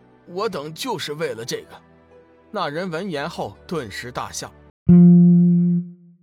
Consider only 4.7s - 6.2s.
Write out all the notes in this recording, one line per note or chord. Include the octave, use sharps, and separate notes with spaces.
F3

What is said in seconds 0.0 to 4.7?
我等就是为了这个。那人闻言后顿时大笑，